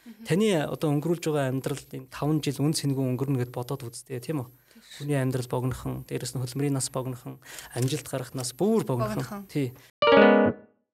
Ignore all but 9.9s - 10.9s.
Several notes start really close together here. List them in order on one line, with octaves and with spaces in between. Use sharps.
D5 A#4 C#4 G#3 B3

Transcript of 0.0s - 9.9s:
Таны одоо өнгөрүүлж байгаа амьдрал энэ 5 жил үн цэнгүй өнгөрнө гэд бодоод үзтээ тийм үү? Хүний амьдрал богинохан дээрэс нь хөлмөрийн нас богинохан амжилт гарах нас бүр богинохан тий.